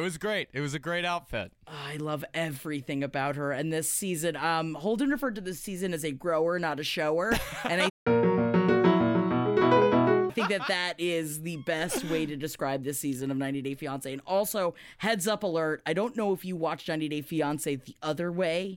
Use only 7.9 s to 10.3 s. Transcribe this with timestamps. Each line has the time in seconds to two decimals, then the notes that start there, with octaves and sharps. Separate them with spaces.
8.06 A#2 A#4
8.23 F#3
8.37 A#2
8.54 F#3
8.68 A#2 F#4
8.84 F#3 E4
9.00 A#2
9.15 F#3
9.31 B2
9.45 G#3
9.57 F#4
9.61 B2 E4
9.71 B4
9.76 G#3
9.82 B4
9.92 B2 E4
10.07 G#3 F#4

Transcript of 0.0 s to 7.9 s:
was great. It was a great outfit. I love everything about her. And this season, um, Holden referred to this season as a grower, not a shower. and I